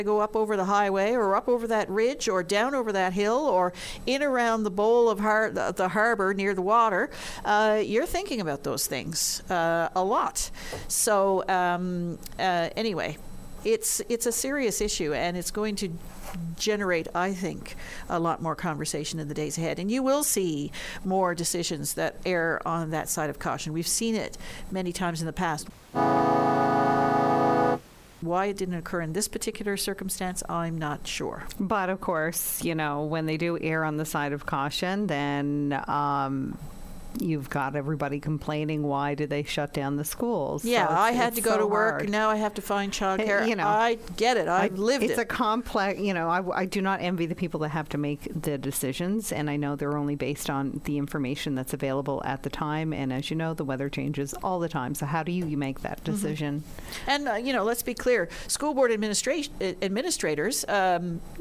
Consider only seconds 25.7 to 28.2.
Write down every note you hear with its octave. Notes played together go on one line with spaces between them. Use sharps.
A2 C#3 E3 B3